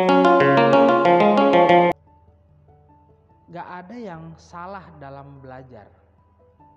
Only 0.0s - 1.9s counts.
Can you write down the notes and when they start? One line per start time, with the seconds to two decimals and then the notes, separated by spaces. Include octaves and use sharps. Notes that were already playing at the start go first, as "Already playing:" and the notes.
Already playing: F#3
0.09 C#4
0.25 F4
0.40 C#3
0.57 A#3
0.73 C#4
0.89 F4
1.05 F3
1.20 G#3
1.37 C#4
1.53 F3
1.69 F3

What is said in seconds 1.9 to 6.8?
gak ada yang salah dalam belajar.